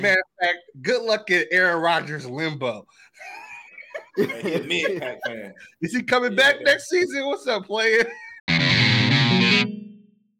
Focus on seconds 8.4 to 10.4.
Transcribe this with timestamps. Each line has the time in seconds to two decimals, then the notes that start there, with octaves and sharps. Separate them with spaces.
8.49 E2 E3
8.60 E2 C#3
8.69 F#2 A#2
8.80 G#2 B2
8.90 A#2
9.00 B2
9.10 A#2 C#3
9.21 B2
9.31 F#3
9.40 A#2 A#3
9.51 B2 G#3